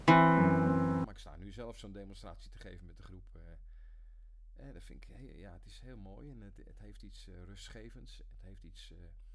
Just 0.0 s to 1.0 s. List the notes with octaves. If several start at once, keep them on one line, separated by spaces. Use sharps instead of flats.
E3 C4
F#2
C4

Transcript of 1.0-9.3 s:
Maar ik sta nu zelf zo'n demonstratie te geven met de groep. eh. Eh, dat vind ik, ja, het is heel mooi. En het, het heeft iets rustgevends. Het heeft iets,